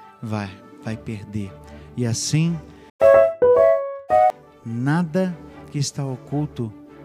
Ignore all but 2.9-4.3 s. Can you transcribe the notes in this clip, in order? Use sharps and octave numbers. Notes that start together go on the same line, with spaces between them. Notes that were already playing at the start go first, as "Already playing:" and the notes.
C#5 E5
E5
B4
C#5 E5
D#5 F#5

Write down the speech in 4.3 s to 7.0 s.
nada que está oculto